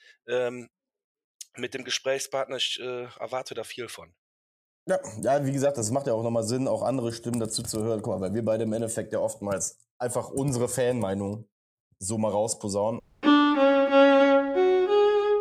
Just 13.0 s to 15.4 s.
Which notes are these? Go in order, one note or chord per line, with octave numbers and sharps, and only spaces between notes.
D4
C#4
C#4
F#4
G#4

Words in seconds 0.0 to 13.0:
Ähm, mit dem Gesprächspartner. Ich äh, erwarte da viel von. Ja, ja, wie gesagt, das macht ja auch nochmal Sinn, auch andere Stimmen dazu zu hören. Guck mal, weil wir beide im Endeffekt ja oftmals einfach unsere Fanmeinung so mal rausposaunen.